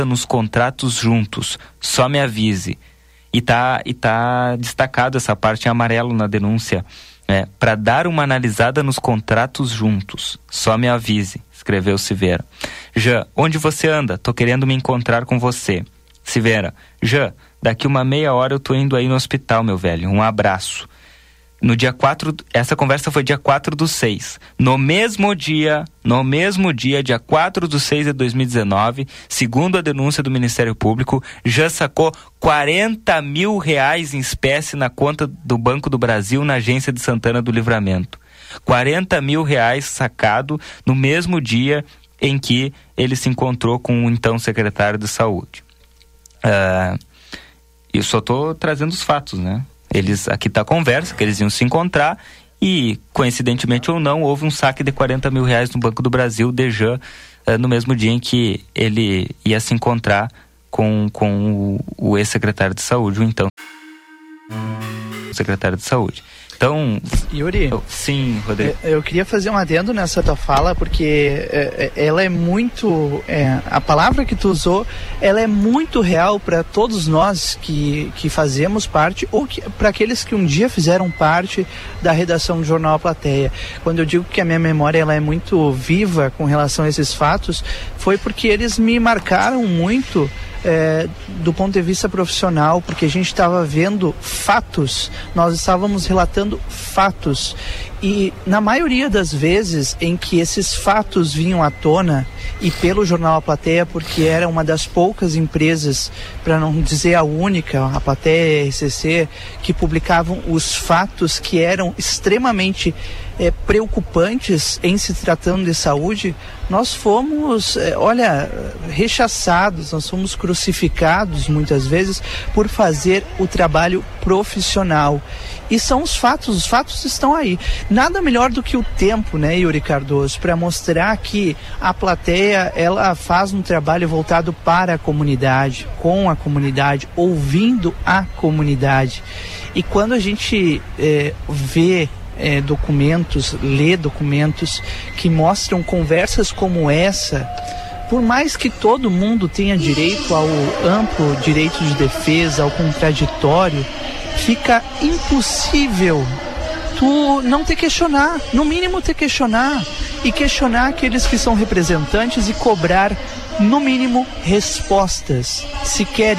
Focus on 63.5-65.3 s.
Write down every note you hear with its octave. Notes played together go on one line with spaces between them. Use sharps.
D#4
A2 E4
F#4
G#4